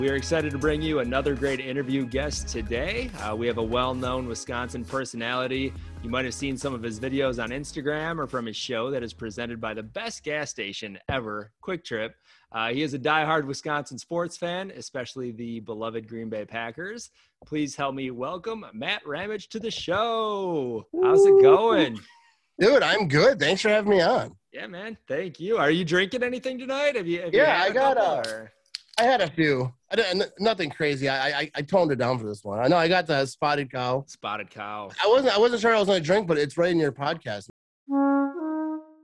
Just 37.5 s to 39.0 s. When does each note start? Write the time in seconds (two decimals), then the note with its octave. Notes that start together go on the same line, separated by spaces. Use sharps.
37.88 C#4
38.33 F4
38.39 D#4